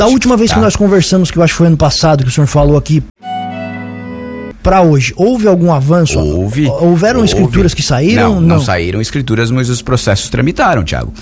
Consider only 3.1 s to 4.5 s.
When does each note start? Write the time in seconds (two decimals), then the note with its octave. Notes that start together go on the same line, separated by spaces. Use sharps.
3.22 G#2 F#3 B3 F#5
3.52 E5
3.81 B4
4.10 E2 C#3 G#3 B3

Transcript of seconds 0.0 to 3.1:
Da última vez tá? que nós conversamos, que eu acho que foi ano passado, que o senhor falou aqui,